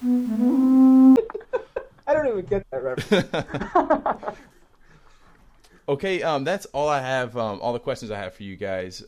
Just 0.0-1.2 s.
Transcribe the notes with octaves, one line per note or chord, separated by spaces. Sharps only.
B3
A3
B3
E4
C4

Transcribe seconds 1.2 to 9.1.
I don't even get that reference. okay, um, that's all I have. Um, all the questions I have for you guys.